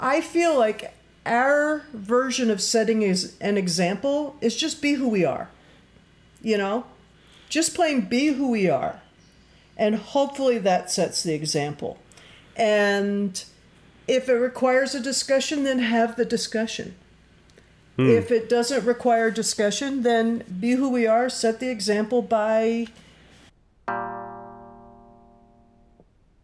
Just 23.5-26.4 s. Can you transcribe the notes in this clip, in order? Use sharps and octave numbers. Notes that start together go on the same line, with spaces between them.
A#2 G3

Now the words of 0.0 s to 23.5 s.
I feel like our version of setting is an example is just be who we are. You know? Just plain be who we are. And hopefully that sets the example. And if it requires a discussion, then have the discussion. Hmm. If it doesn't require discussion, then be who we are, set the example by